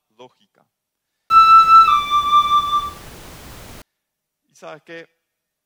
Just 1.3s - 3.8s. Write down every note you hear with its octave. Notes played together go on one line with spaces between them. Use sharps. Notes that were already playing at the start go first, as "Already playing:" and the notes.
Already playing: E6
D6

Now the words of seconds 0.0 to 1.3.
lógica.